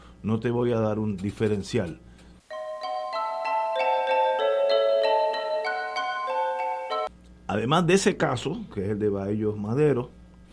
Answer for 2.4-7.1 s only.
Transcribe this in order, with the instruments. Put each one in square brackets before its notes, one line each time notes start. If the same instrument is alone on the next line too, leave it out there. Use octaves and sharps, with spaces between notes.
[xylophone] D#5 F#5 C6
D#5 F#5 C6
E5 A5 C6 E6
E5 A5 C6 E6
C5 D#5 F#5 A5
C5 D#5 F#5 A5
A4 C#5 E5
A4 C#5 E5
A4 D#5 A5
A4 D#5 A5
F#5 C6 F#6
F#5 C6 F#6
C5 F#5 A5
C5 F#5 A5
A4 D#5 F#5 C6 E6